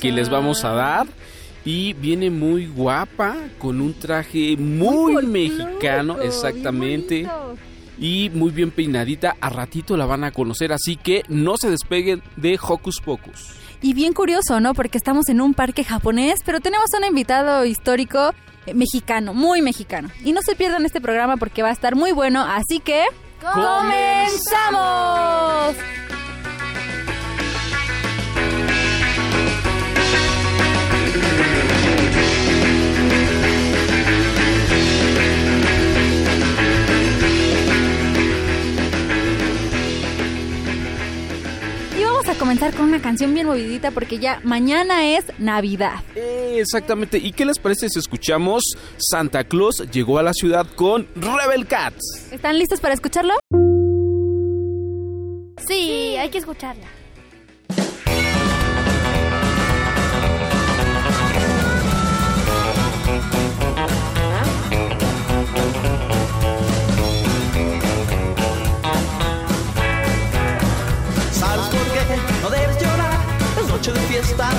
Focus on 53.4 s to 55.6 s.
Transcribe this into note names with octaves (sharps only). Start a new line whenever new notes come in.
F#2 F4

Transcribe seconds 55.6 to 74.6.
Sí, hay que escucharla. Noche fiesta,